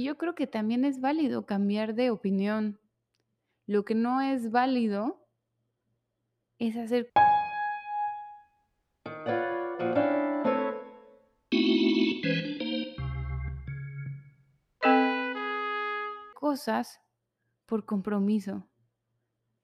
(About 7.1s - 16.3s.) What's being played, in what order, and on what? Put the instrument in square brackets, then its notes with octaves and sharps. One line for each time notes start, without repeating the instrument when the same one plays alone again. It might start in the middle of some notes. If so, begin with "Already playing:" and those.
[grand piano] G#5
[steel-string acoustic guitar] D#3
F4 B4 C#5 D5 F#5
A#2 F3 F#4 C5
C#4 D4 E4 F5 G5
A3 C4 E4 A4 B4 C#5
[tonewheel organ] A3 B3 C4 D#4 E4 F#4
E3 G#3 C#4 B4 C5
D4
A#3 D#4 C5
C#2 C3
C#3
[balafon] C4 A4 D#5 [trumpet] B4
[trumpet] G#4